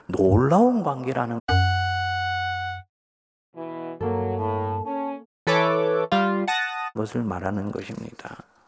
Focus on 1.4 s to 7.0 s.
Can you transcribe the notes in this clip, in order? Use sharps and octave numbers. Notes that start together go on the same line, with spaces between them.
F#2 F#5
B2 E3
G2 F#3 A#3 A4
A2 A5
C#4 A5
E3 A4 B4 C#5 D6
G3 F4
F#5 A5 D#6 A#6